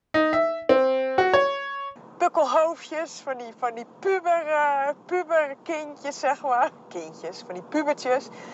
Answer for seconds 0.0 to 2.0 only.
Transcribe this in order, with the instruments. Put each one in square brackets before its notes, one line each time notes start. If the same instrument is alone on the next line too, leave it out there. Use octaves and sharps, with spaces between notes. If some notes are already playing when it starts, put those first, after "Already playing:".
[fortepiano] D#4
E5
C4
F#4
C#5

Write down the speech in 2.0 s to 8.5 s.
pukkelhoofdjes, van die, van die puber, uh, puberkindjes, zeg maar. Kindjes, van die pubertjes.